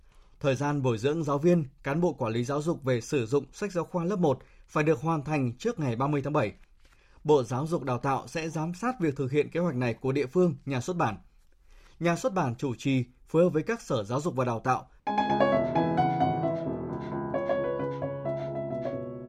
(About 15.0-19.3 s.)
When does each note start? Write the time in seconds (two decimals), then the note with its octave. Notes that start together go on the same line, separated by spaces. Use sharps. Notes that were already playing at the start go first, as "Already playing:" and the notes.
15.07 G#3 G#5
15.18 G#5
15.29 C#2 G#5
15.40 C#5
15.52 E1 E5
15.75 E3 G#5
15.97 C#3 F#5
16.20 G#1 F#5
16.43 E3 E5
16.66 E1
16.89 C#2
17.11 C#2
17.33 C#2 C#5
17.49 C#5
17.57 C#2
17.64 B4
17.79 C#3 B4
18.02 C#3 C#5
18.24 C#2 E5
18.40 E5
18.47 C#2
18.55 E5
18.70 B2 E5
18.85 C#5
18.93 B2